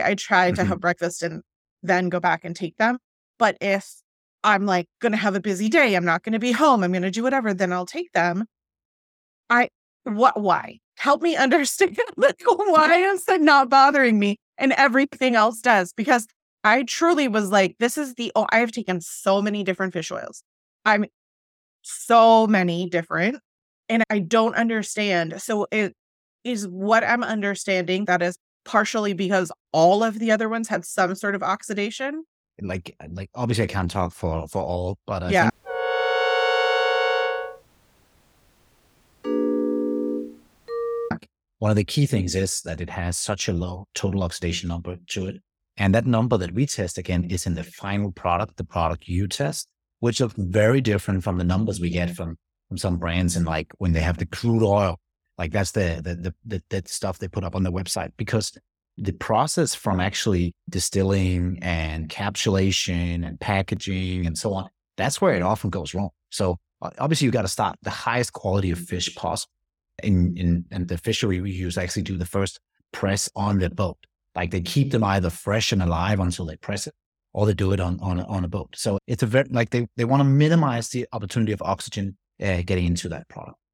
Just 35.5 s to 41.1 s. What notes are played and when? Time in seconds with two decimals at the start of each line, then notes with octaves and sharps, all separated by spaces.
35.66 A4 A#4 C5 C#5 F#5
39.24 A#3 D4 F#4 G#4 B4
40.68 A#4 D6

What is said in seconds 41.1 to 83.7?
think one of the key things is that it has such a low total oxidation number to it. And that number that we test again is in the final product, the product you test, which looks very different from the numbers we get from from some brands and like when they have the crude oil. Like that's the the the, the, the stuff they put up on the website because the process from actually distilling and capsulation and packaging and so on, that's where it often goes wrong. So obviously you got to start the highest quality of fish possible. In, in, and the fishery we use actually do the first press on the boat. Like they keep them either fresh and alive until they press it, or they do it on on, on a boat. So it's a very like they, they want to minimize the opportunity of oxygen uh, getting into that product.